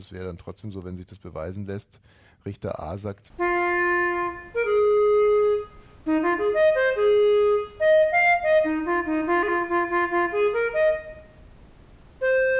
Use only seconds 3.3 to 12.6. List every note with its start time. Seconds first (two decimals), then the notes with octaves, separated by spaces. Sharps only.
3.38 F4
4.55 A#4
4.65 G#4
6.06 D#4
6.22 F4
6.38 G#4
6.54 D#5
6.75 C5
6.96 G#4
7.80 D#5
8.12 F5
8.43 D#5
8.64 D#4
8.85 F4
9.06 D#4
9.26 F4
9.43 G#4
9.48 F4
9.69 F4
9.90 F4
10.11 F4
10.32 G#4
10.53 A#4
10.74 D#5
12.21 C5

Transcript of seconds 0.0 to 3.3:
es wäre dann trotzdem so, wenn sich das beweisen lässt. Richter A sagt,